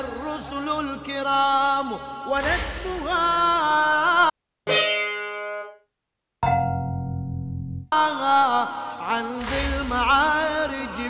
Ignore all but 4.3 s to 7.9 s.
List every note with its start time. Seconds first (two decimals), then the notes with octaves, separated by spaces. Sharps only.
4.67 G#3 B4 D#5
6.43 F1 F#2 F5 F#5 A#5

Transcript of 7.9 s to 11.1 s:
عن ذي المعارج